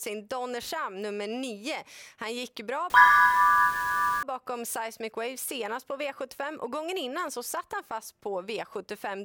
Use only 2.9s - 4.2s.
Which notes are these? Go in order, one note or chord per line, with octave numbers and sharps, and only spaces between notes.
B5 D6 F#6 G#6 A6